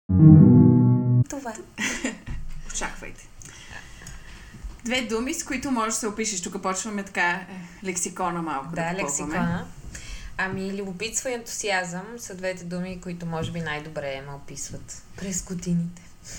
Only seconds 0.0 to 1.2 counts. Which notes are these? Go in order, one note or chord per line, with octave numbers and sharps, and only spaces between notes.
F#2
D#3
G2
B2